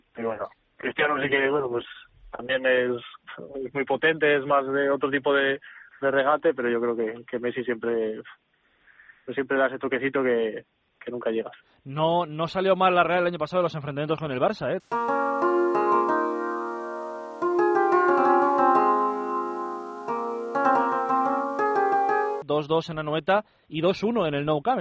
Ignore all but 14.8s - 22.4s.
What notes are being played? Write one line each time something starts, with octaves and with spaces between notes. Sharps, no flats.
A#3
C#4
F4
G#3
A#3
D#4
F4
G#4
G4
F4
C#4
C4
C#4
C#4
C4
G#3
A#3
C#4
C4
A#3
C4
C4
C#4
G#4
G4
G4
G#4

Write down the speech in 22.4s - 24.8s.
2-2 en Anoeta y 2-1 en el Nou Camp.